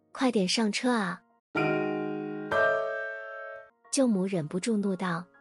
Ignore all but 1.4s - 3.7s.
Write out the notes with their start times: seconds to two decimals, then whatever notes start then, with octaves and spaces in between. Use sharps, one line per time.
1.55 D#3 G#3 F#4 F6 D7 D#7
2.51 A4 C#5 D#5 E5 D6 G6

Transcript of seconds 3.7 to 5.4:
舅母忍不住怒道